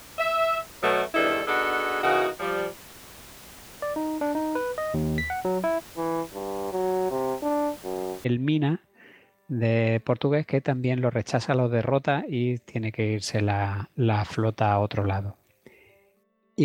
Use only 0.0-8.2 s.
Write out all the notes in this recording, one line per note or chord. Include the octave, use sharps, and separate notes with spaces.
E5
B2 F#3 A3
E2 G2 D#3 D4 E4 A4
B3 D4 D#4 F#4 G#4 A4
C#3 E3 A#3 D#4 F#4
F3 G3
D5
D#4
D4
D#4
B4
D#5
D#2
B6
F#5
F#3
E4
E3
G2
F#3
C3
D4
F#2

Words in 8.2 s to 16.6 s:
El Mina de portugués que también lo rechaza, lo derrota y tiene que irse la, flota a otro lado. Y